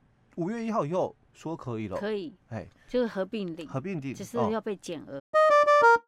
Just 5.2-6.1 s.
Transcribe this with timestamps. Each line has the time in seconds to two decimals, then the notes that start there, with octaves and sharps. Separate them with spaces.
5.34 D#5
5.50 D5
5.67 D5
5.82 A#4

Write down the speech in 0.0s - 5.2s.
五月一号以后说可以了，可以，哎。嘿，就是合并领，合并领，只是要被减额。